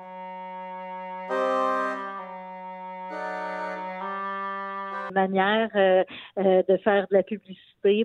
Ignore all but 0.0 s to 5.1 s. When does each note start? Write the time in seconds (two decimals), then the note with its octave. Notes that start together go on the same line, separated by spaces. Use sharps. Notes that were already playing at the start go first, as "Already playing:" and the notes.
Already playing: F#3
1.29 G3 C4 G4 C5 D#5
2.19 F#3
3.10 D#4 A4 D5 F#5
4.01 G3
4.91 F#4 C5 G5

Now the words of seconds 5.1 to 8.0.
manières euh, euh, de faire de la publicité